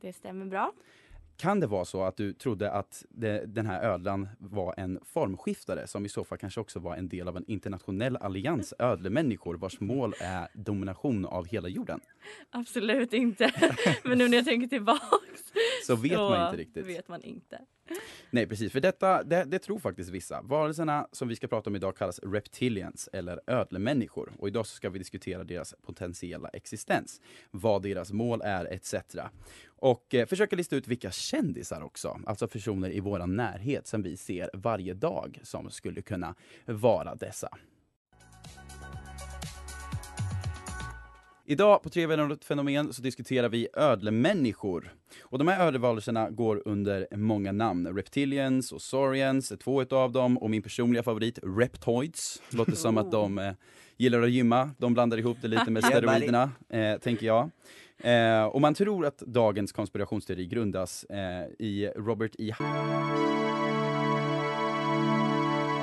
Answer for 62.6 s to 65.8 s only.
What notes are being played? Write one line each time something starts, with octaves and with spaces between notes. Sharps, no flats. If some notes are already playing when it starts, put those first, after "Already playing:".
Already playing: D3 A3 E4 C#6
B5